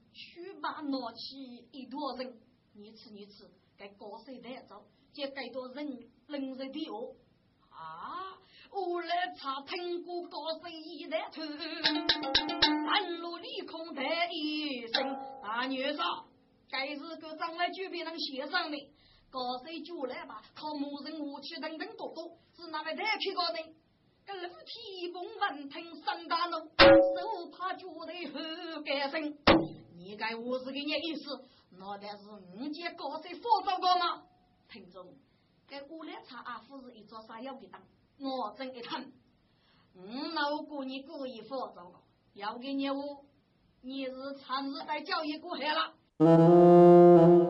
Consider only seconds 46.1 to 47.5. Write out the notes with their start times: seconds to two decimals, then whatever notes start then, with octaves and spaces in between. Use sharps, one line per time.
46.20 D#3
46.26 E3
46.37 E3
46.47 F3
47.17 E3
47.26 F3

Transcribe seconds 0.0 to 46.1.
去把拿起一坨人，你吃你吃，该高谁带走？这该多人人人的哦啊！我来查听过高声一来头，半路里空谈一声大女婿，该是个将来就别人写上的。高声就来吧，靠木人武器等等多多，是哪位带去高的？跟楼梯风闻听三大怒，手怕脚得后改声。你该我是给你意思，那但是五姐高声佛糟糕吗？听众，给乌来茶阿夫是一座啥样的当？我真一看，嗯，老姑你故意佛糟糕，要给你我，你是长日在教育过海了，